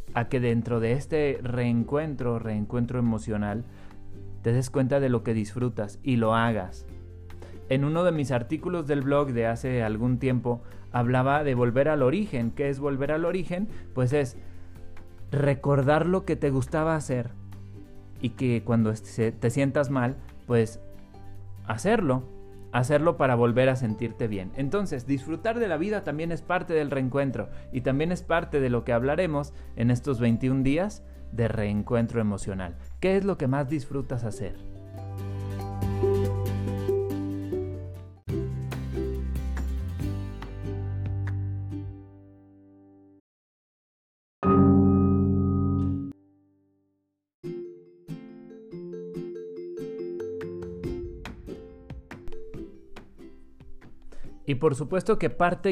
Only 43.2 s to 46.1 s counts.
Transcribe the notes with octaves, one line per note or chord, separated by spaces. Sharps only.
F#1 G3 D#6